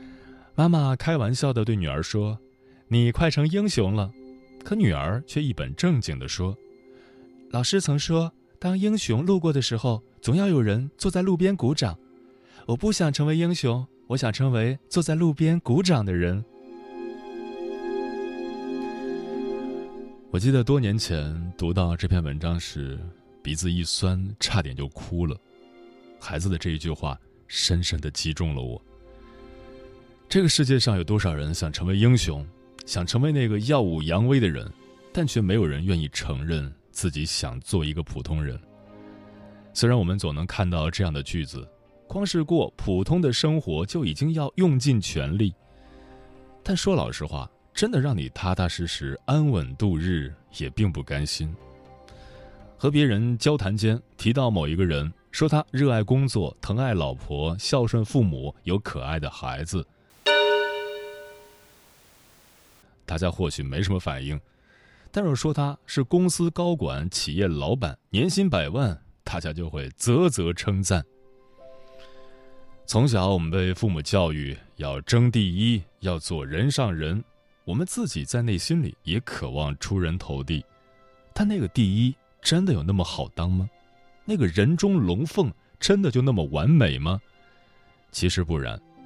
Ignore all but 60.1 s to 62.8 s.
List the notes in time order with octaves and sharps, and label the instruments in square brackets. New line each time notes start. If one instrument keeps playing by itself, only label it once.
[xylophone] G#4 D5 A#5 F#6 D7 F#7